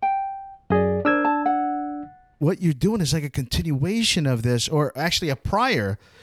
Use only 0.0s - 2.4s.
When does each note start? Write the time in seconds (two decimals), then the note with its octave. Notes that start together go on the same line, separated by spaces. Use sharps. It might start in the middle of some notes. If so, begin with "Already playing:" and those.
0.02 G5
0.70 F#2 G#4 D5 D#5
1.05 D4 A#4 C5 E6 G#6
1.25 A5
1.46 F#5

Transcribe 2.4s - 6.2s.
what you're doing is like a continuation of this, or actually a prior.